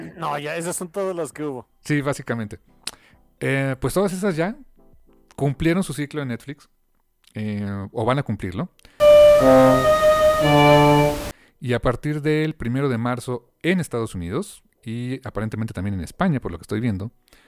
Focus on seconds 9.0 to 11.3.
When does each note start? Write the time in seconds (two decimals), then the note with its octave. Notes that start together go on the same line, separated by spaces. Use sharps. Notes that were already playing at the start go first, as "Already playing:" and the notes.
Already playing: D5
9.41 C3 D#5
10.41 D3 D5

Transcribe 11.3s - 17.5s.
Y a partir del primero de marzo en Estados Unidos, y aparentemente también en España, por lo que estoy viendo,